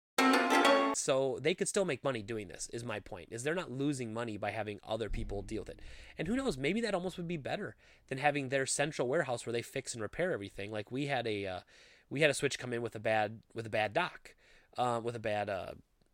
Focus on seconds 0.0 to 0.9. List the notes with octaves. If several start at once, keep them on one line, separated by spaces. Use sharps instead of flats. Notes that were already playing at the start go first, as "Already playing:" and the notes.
A3 C4 F#4
B3 D4 F4
C#4 F4 G4 A4
A3 C#4 C#5 C#6